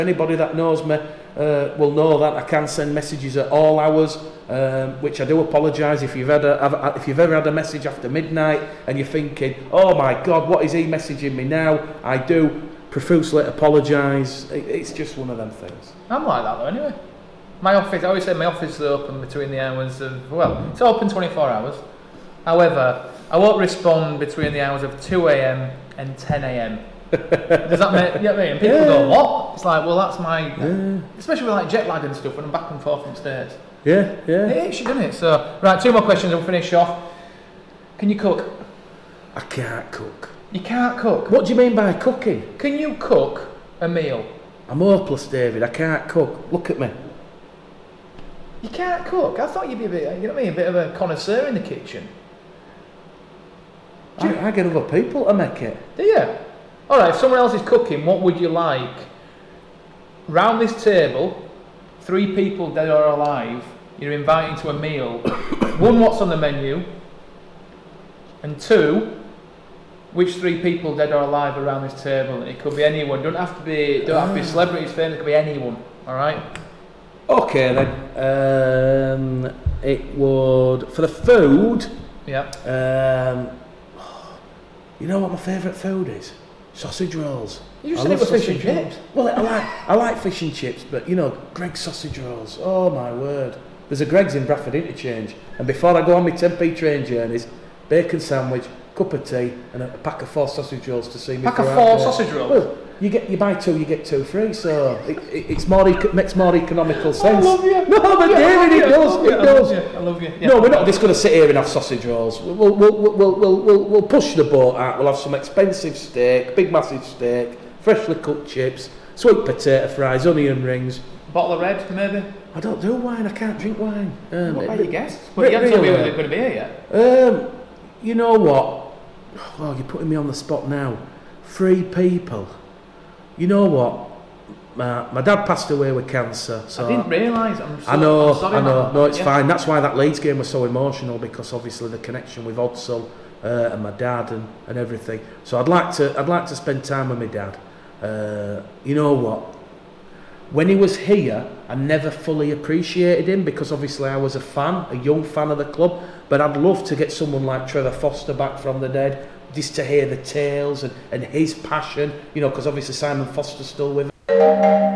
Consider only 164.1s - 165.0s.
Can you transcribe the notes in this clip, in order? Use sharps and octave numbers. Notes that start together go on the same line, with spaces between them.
G3 A#4 C#5
D#5 G5
C4
G3 D#5 G5
G3